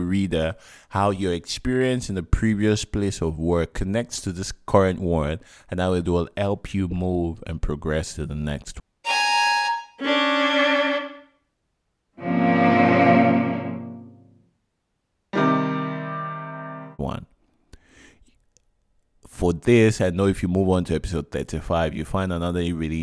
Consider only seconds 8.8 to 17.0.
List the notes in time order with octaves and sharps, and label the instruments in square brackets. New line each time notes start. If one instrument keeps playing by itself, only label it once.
[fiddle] G#5 A#5
[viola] C#4 D4
[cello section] G#2 C3 F3 A#3 C#4 D4
[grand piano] C3 D#3 G3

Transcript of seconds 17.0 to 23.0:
one. For this, I know if you move on to episode 35, you find another really